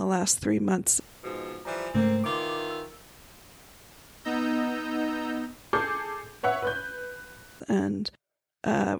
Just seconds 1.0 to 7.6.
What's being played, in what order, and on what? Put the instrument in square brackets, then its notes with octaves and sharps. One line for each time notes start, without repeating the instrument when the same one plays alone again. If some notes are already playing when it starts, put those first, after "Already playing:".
[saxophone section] G#2 B2 F3
[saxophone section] E3 F3 G3 [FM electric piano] A#5
[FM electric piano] G#2 C#3 A3 [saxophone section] A#3 C4
[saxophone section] D#3 E3 F4 [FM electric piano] C6 D6
[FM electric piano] E6
[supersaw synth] B3 D#4 D#5 A#5 E6 G6
[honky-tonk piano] G#4 A4 D6 G6
B4 C#5 E5 F#5
B4 F#6 G6